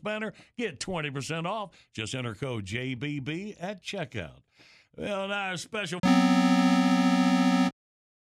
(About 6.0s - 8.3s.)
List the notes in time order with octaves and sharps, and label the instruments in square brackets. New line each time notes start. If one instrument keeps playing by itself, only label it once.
[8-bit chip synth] F#3 B3 C4